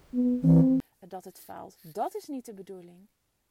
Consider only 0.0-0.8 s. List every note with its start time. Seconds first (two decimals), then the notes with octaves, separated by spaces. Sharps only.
0.14 B3
0.43 E3 C4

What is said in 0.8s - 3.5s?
dat het faalt. Dat is niet de bedoeling.